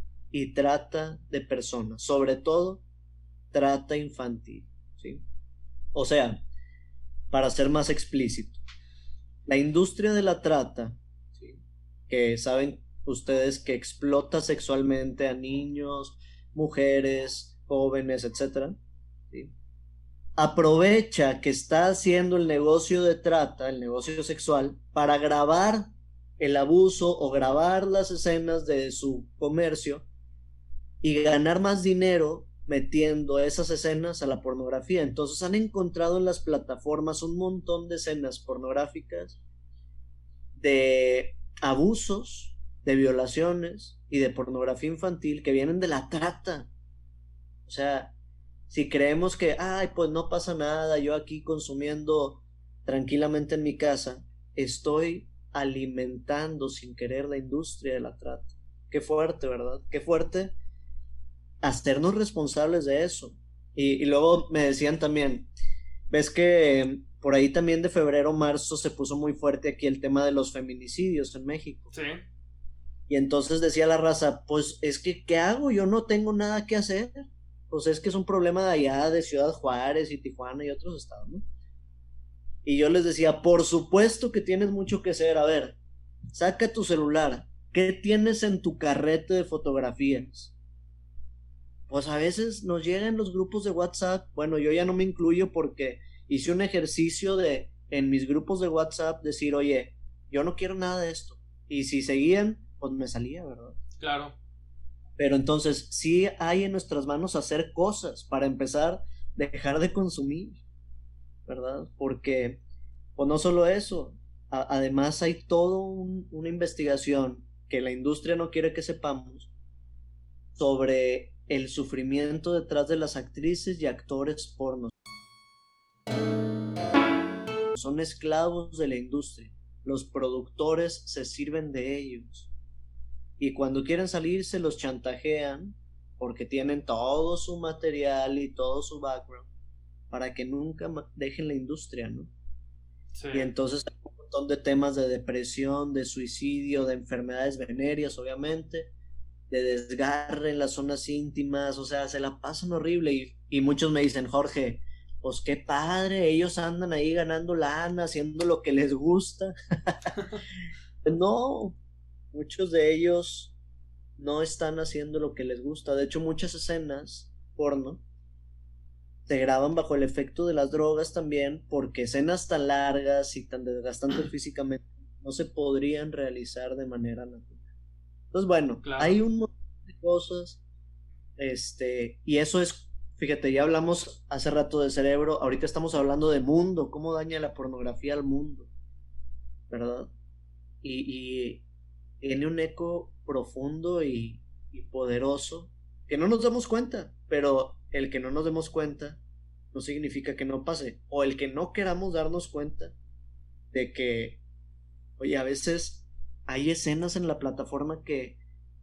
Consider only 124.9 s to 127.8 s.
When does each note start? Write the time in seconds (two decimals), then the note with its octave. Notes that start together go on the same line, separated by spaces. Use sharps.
125.06 C#6
126.07 A#1 A3 C#4 D#4
126.76 F#2 A2 F3
126.94 A3 C#4 E4
127.47 A4